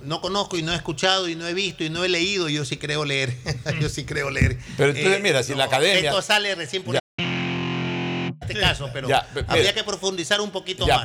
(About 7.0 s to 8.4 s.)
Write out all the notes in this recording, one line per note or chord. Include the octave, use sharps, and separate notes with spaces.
C3 F3